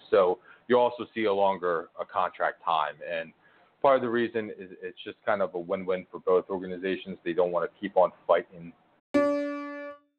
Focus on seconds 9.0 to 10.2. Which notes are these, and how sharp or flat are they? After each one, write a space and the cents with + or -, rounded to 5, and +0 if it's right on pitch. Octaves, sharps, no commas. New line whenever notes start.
D4 -35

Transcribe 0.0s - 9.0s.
So you also see a longer a contract time. And part of the reason is it's just kind of a win win for both organizations. They don't want to keep on fighting